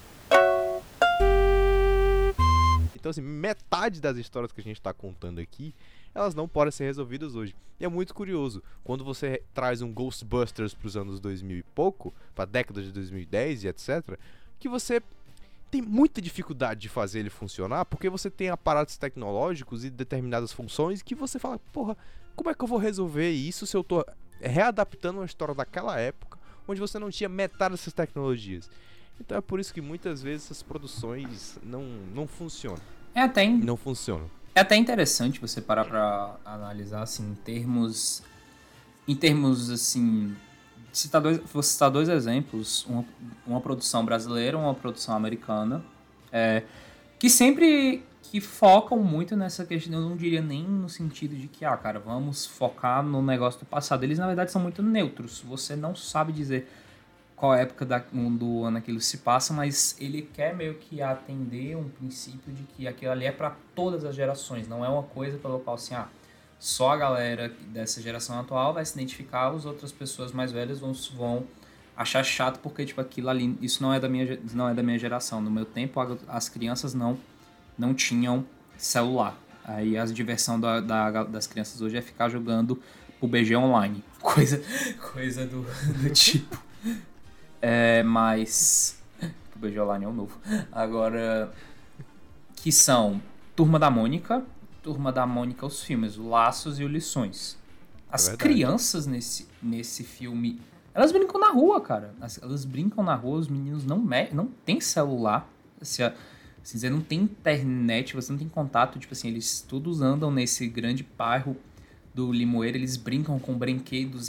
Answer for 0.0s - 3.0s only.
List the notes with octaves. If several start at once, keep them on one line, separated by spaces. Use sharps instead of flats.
F#4 C#5 E5
F5
F#1 G4
E2 C6